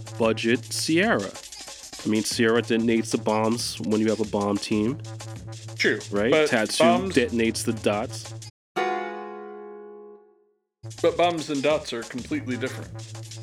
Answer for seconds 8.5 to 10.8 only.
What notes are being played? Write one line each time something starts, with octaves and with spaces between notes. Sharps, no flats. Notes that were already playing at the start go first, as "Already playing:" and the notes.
G#3 F4 F#4 G#4 B4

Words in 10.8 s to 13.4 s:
but bombs and dots are completely different.